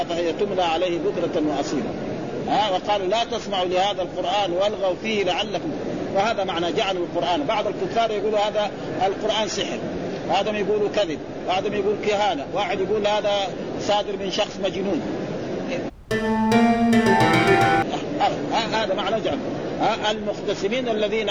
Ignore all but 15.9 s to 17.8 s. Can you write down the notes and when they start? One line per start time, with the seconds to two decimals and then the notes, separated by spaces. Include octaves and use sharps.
16.11 A3
16.52 A#3
16.93 A3
17.06 G3
17.20 E3
17.33 F3
17.47 G3
17.61 E3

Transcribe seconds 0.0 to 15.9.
فهي تملى عليه بكرة وأصيلا. ها؟ وقالوا لا تسمعوا لهذا القرآن والغوا فيه لعلكم وهذا معنى جعلوا القرآن. بعض الكفار يقولوا هذا القرآن سحر بعضهم يقولوا كذب بعضهم يقول كهانة واحد يقول هذا صادر من شخص مجنون.